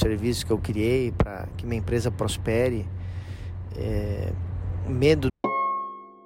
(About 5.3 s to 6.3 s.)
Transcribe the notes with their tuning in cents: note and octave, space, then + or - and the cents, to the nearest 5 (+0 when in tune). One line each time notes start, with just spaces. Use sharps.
C#6 -35